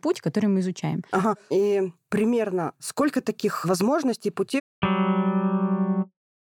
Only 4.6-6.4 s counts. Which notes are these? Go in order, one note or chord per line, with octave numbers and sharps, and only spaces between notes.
F#3 G3